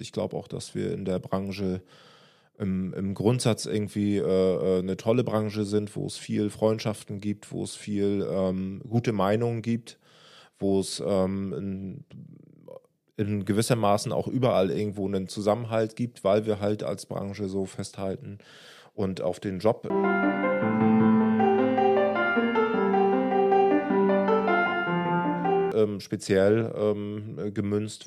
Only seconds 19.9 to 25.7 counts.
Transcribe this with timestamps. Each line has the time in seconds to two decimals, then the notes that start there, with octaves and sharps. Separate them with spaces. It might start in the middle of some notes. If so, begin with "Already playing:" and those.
Already playing: G3 E4
20.04 F4
20.23 D4
20.43 C5
20.62 A2
20.80 A2
21.00 A2
21.20 A3
21.39 G4
21.58 C4
21.77 G4
21.97 D5
22.15 F4
22.36 A#3
22.55 A4
22.74 G3
22.93 G4
23.12 C4
23.31 G4
23.52 G4
23.71 D4
23.90 G3
24.09 D5
24.28 A4
24.47 F4
24.66 F4
24.87 F3
25.05 F3
25.25 D4
25.45 G4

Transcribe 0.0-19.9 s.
ich glaube auch, dass wir in der Branche im, im Grundsatz irgendwie äh, äh, eine tolle Branche sind, wo es viel Freundschaften gibt, wo es viel ähm, gute Meinungen gibt, wo es ähm, in, in gewissermaßen auch überall irgendwo einen Zusammenhalt gibt, weil wir halt als Branche so festhalten. Und auf den Job